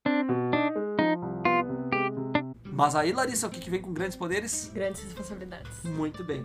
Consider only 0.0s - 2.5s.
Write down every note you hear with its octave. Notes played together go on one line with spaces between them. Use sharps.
C4 D4
B2
D4 D#4
G#3
F3 D#4
C2
B3 F4
C3
G#3 G4
C3
D4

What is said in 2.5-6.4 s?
Mas aí, Larissa, o que, que vem com grandes poderes? Grandes responsabilidades. Muito bem.